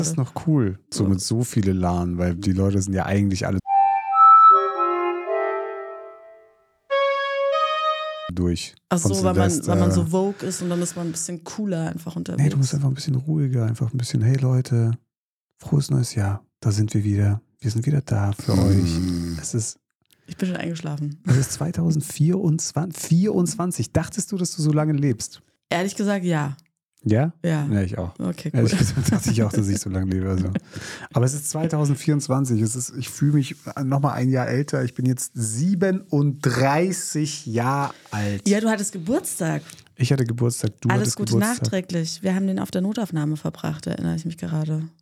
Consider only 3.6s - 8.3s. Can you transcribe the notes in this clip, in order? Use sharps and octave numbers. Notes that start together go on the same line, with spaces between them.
G5 A5
E6
G4 C#5 D#5 C#6
F4 G#5
G4 A4 D#5 E5
C#5
D#5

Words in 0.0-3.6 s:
das noch cool, so mit so viele LAN, weil die Leute sind ja eigentlich alle